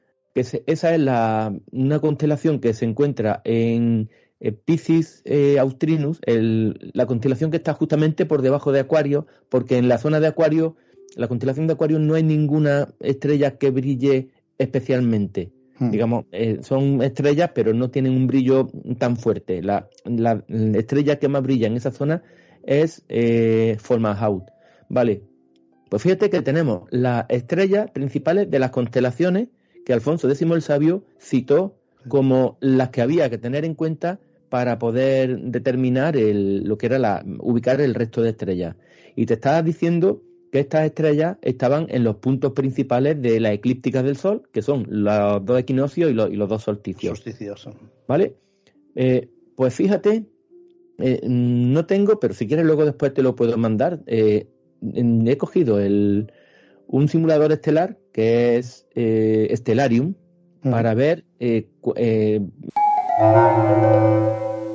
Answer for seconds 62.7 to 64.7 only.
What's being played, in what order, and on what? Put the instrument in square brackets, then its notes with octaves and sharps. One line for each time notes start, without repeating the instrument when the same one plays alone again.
[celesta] G#5
G5
F#5
F5
[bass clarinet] A2 [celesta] E5
[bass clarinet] A#2
[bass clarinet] A2 [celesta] D#5
[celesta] C5
C#5
C5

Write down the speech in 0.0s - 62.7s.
que esa es la, una constelación que se encuentra en Piscis eh, Austrinus, la constelación que está justamente por debajo de Acuario, porque en la zona de Acuario, la constelación de Acuario no hay ninguna estrella que brille especialmente. Hmm. Digamos, eh, son estrellas, pero no tienen un brillo tan fuerte. La, estrella que más brilla en esa zona es eh, Vale, pues fíjate que tenemos las estrellas principales de las constelaciones que Alfonso X el Sabio citó como las que había que tener en cuenta para poder determinar lo que era la, ubicar el resto de estrellas. Y te estaba diciendo que estas estrellas estaban en los puntos principales de la eclíptica del Sol, que son los dos equinoccios y los, dos solsticios. Solsticios. ¿Vale? Eh, pues fíjate, eh, no tengo, pero si quieres luego después te lo puedo mandar. Eh, he cogido el, un simulador estelar que es eh, Stellarium para ver, eh, eh,